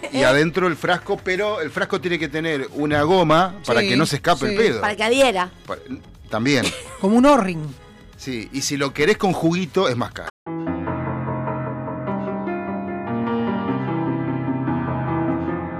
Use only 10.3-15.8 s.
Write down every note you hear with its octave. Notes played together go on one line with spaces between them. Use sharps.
E3
F2
F1
F1
F1
F1
F1
F1
G3
G3
F4
G3
F4
A#2
A#3
G3
C3
E3
C3
C3
C3
E2
F1
E3
F2
F3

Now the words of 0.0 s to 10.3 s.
Y adentro el frasco, pero el frasco tiene que tener una goma para Sí, que no se escape sí. el pedo. Para que adhiera. Pa- También. Como un O-ring. Sí, y si lo querés con juguito es más caro.